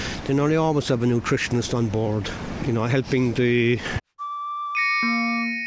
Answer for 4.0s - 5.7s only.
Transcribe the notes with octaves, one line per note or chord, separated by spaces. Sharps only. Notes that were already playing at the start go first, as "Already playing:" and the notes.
D6
A#6 C#7 D#7
A#3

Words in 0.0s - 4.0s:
they nearly always have a nutritionist on board. You know, helping the,